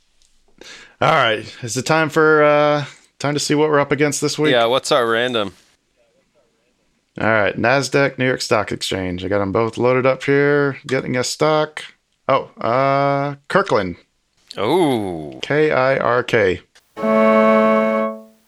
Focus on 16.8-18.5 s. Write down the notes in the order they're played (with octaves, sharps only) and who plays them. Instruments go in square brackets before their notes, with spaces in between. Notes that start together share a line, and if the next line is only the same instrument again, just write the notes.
[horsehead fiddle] A3 C#5